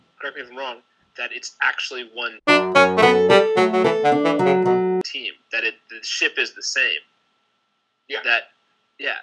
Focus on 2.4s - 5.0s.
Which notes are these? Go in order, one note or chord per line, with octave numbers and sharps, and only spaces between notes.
F#2 D4
F#2 C#4
A3
B3 A4
G3 A4
F#3 A3
F#3
E3 A4
D3
D4
E3
F#3
C#3
B2 F#3